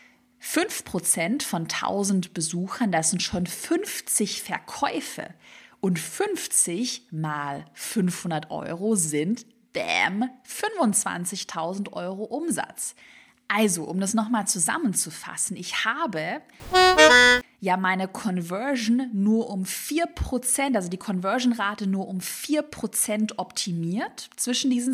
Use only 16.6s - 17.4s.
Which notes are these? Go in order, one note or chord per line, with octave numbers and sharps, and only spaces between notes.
F#4
D#4 A#4
B3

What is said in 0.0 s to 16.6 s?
5% von 1000 Besuchern, das sind schon 50 Verkäufe. Und 50 mal 500 Euro sind, bam, 25.000 Euro Umsatz. Also, um das nochmal zusammenzufassen, ich habe